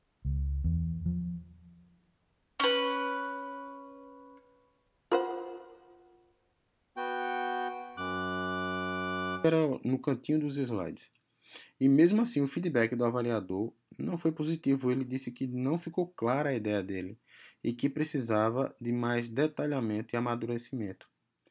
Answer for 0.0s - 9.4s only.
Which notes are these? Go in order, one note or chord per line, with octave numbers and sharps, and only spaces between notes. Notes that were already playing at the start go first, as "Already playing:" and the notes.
C#2
E2
F3
C#4 B4
F4 A#4 C5 F#5
B3 F#4 G5
F#2 D6 F#6